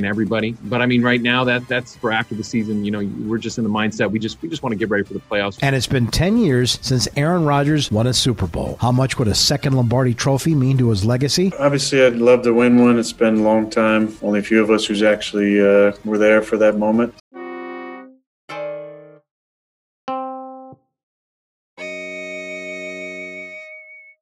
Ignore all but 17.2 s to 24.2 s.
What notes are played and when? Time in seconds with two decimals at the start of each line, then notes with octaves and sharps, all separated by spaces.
17.34 G3 C4 D#4 F4 F#4
18.49 D#3 A4 C5 D5 G#5
20.08 C4
21.78 F#2 D#5 C#7